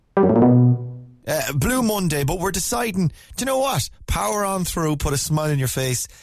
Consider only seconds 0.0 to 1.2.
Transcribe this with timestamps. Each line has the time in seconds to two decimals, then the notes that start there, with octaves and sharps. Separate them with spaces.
0.17 G3
0.23 F#2
0.29 A2
0.36 A#2
0.42 B2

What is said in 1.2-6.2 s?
Uh, Blue Monday, but we're deciding. Do you know what? Power on through. Put a smile on your face.